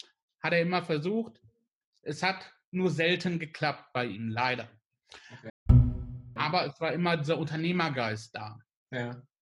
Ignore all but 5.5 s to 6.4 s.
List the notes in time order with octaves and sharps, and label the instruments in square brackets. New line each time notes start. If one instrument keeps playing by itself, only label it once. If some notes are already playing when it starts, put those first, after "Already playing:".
[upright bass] B2